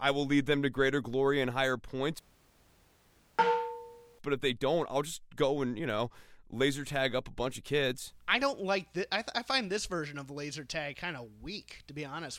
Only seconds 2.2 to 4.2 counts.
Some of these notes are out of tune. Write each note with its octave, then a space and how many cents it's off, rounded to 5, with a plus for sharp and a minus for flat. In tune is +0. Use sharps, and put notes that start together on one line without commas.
A#4 +35 A5 +40